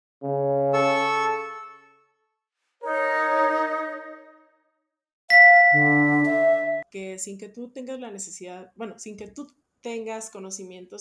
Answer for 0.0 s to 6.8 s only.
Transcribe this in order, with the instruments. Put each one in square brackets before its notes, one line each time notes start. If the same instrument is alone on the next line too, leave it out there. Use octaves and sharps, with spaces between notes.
[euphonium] C#3
[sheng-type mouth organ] A4 C#6 E6
[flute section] D#4 C#5 [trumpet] A#4
[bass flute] F5 [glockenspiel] B6
[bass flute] D3
E5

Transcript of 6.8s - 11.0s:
que, sin que tú tengas la necesidad, bueno, sin que tú tengas conocimiento